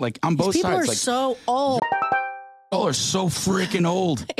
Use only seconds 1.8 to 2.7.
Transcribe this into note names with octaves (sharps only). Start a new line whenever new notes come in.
A#5
G5
E6
G5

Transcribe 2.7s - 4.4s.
y'all are so freaking old.